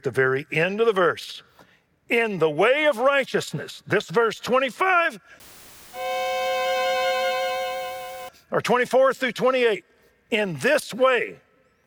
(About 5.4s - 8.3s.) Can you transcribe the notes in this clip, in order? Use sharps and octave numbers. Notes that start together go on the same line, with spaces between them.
C5 F#5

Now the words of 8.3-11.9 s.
or 24 through 28, in this way,